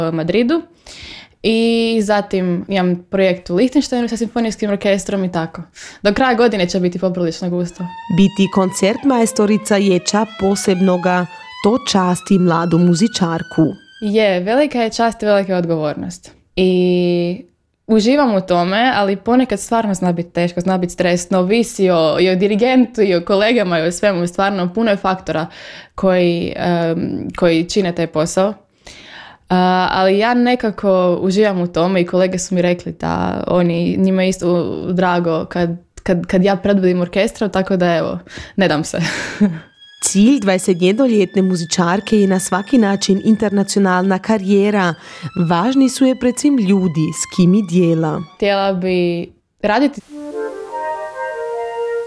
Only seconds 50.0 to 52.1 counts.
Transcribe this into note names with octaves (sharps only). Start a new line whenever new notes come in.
D4
F4 A4 C5
G4
C5 D#5 A#5
G4
C5 D#5 A#5
A#4
F5 A#5
A#4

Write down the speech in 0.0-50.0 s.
Madridu. I zatim imam projekt u Lichtensteinu sa simfonijskim orkestrom i tako. Do kraja godine će biti poprilično gusto. Biti koncertmajstorica je ča posebnoga, to časti mladu muzičarku. Je, velika je čast i velika je odgovornost. I uživam u tome, ali ponekad stvarno zna biti teško, zna biti stresno, visi o, i o dirigentu i o kolegama i o svemu, stvarno puno je faktora koji, koji čine taj posao. Ali ja nekako uživam u tome i kolege su mi rekli da oni, njima je isto drago kad, kad, kad ja predvodim orkestra, tako da evo, ne dam se. Cilj 21-ljetne muzičarke je na svaki način internacionalna karijera. Važni su je svim ljudi s kimi dijela. Htjela bi raditi